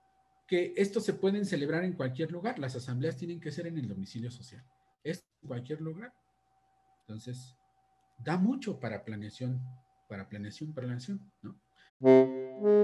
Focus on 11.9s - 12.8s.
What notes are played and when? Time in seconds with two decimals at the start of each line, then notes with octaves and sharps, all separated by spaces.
12.03 C3
12.59 G#3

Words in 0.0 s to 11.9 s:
Que estos se pueden celebrar en cualquier lugar. Las asambleas tienen que ser en el domicilio social. Es en cualquier lugar. Entonces, da mucho para planeación para planeación, planeación, ¿no?